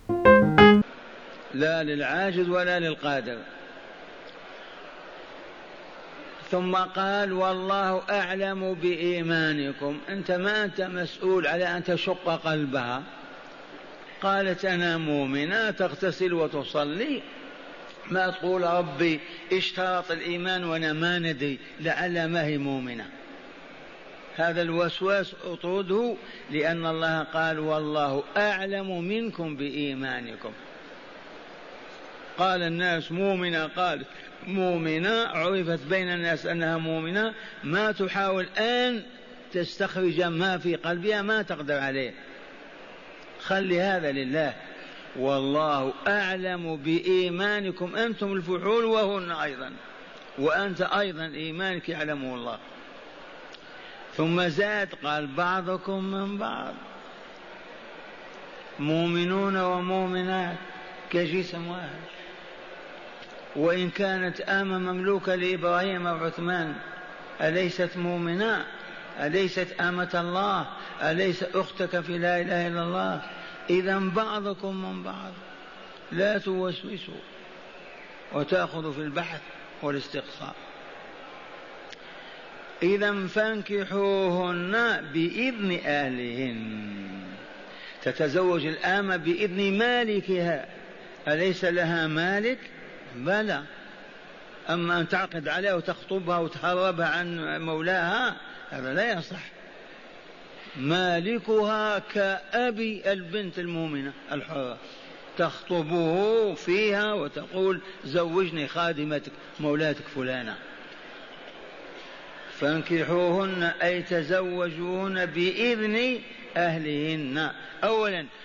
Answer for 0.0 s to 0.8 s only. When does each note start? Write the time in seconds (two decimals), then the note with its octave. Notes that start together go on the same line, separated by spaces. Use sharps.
0.09 F4
0.25 G#3 C5
0.42 D#3
0.58 G#3 G#4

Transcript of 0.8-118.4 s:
لا للعاجز ولا للقادر. ثم قال والله أعلم بإيمانكم. أنت ما أنت مسؤول على أن تشق قلبها. قالت أنا مؤمنة تغتسل وتصلي. ما تقول ربي اشترط الإيمان وأنا ما ندري لعل ما هي مؤمنة. هذا الوسواس أطرده لأن الله قال والله أعلم منكم بإيمانكم. قال الناس مؤمنة؟ قالت مؤمنة عرفت بين الناس أنها مؤمنة. ما تحاول أن تستخرج ما في قلبها ما تقدر عليه. خلي هذا لله. والله أعلم بإيمانكم أنتم الفحول وهن أيضا. وأنت أيضا إيمانك يعلمه الله. ثم زاد قال بعضكم من بعض. مؤمنون ومؤمنات كجسم واحد. وإن كانت آمة مملوكة لإبراهيم أو عثمان أليست مؤمنة أليست آمة الله؟ أليس أختك في لا إله إلا الله؟ إذا بعضكم من بعض لا توسوسوا وتأخذوا في البحث والاستقصاء. إذا فانكحوهن بإذن أهلهن. تتزوج الآمة بإذن مالكها. أليس لها مالك؟ بلى. أما أن تعقد عليها وتخطبها وتهربها عن مولاها هذا لا يصح. مالكها كأبي البنت المؤمنة الحرة. تخطبه فيها وتقول زوجني خادمتك مولاتك فلانة. فانكحوهن أي تزوجوهن بإذن أهلهن. أولا